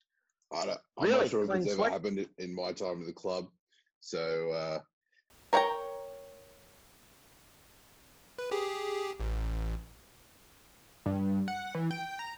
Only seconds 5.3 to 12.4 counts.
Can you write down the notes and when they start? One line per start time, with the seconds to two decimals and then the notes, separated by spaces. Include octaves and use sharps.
5.53 A#4 C#5 F5 G5 A#5
8.38 B4
8.51 G4 G#4
9.20 A1
11.06 G2
11.48 F#5
11.75 E3
11.91 G5
12.19 A#5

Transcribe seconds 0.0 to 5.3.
I don't, I'm Really? not sure if Clean it's ever sweep? happened in my time at the club. So uh,